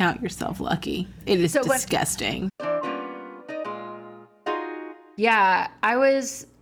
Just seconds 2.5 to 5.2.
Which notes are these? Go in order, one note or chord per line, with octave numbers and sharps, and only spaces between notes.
E3 D4 C5 D5
G3 A#3 B3 C#4 F4 B4
D#4 D5 D#5
A#2 G#3 F4
D#4 F4 F#4 G#4 D#5 F5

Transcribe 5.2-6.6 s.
Yeah, I was